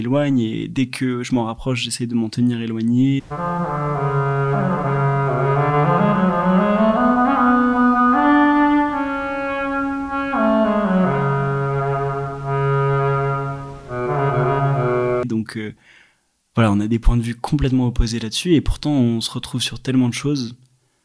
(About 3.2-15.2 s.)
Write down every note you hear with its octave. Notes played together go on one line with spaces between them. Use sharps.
D3
F3
F3
D3
C#3
G#3
F#3
F3
D3
C#3
B2
C#3
D3
D3
F3
G#3
F#3
F3
F#3
G#3
A3
A3
B3
B3
C#4
B3
B3
B3
D4
C#4
C#4
A3
G#3
F#3
C#3
C#3
B2
D3
C#3
B2
C#3
C#3
B2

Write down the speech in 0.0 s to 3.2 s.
éloigne et dès que je m'en rapproche, j'essaie de m'en tenir éloigné.